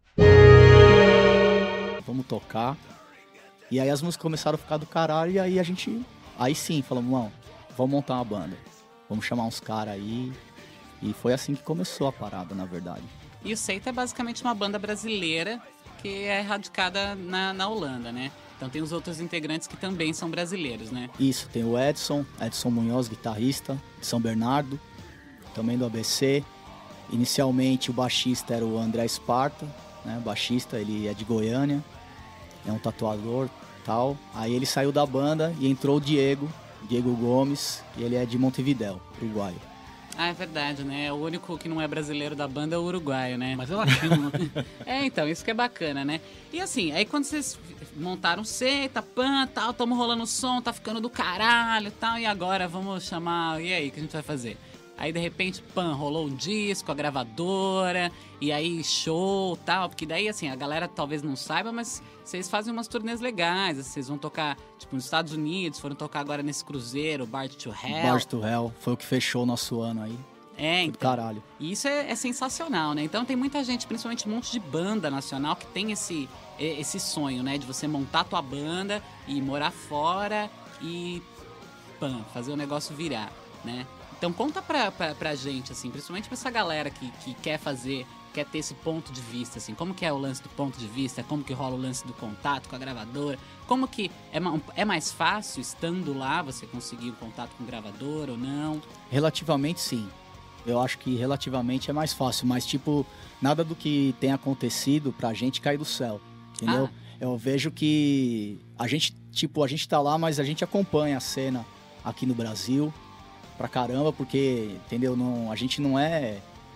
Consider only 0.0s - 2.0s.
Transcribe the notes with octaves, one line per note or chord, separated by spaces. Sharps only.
B1 F#2 E3 F#4 G#4 A#4 D#5
G3